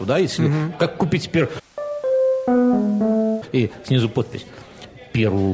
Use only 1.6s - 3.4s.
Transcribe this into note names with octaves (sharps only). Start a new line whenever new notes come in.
D5
C5
B3
G#3
A3